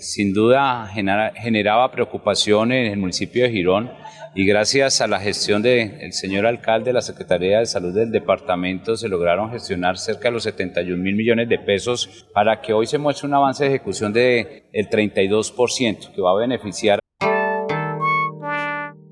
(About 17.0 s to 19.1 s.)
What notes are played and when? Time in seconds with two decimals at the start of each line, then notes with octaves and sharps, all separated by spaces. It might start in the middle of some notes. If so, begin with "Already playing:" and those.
17.21 G3 A3 A5
17.69 D#3 A4
18.00 C#6
18.42 D4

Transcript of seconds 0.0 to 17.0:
sin duda generaba preocupación en el municipio de Girón y gracias a la gestión del señor alcalde, la Secretaría de Salud del departamento, se lograron gestionar cerca de los 71 mil millones de pesos para que hoy se muestre un avance de ejecución del de 32%, que va a beneficiar